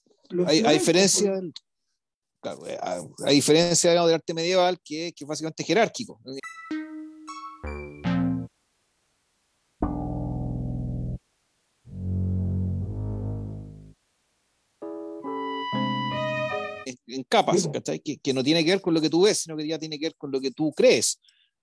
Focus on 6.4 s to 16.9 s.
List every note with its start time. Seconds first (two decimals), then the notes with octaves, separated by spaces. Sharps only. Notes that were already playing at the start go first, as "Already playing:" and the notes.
6.43 E6 B6
6.71 D#4
7.28 C#6 E6
7.64 D2 D7
8.04 A#2 F3 C4
9.82 E1 B1 D4
11.89 F#1
12.86 G#1
14.82 E4 G#4 D5
15.24 C#4 G4 A4 B5
15.73 C3 G#3 A3 C4 D4 C5
16.13 D#5
16.50 G#4 D5 F#5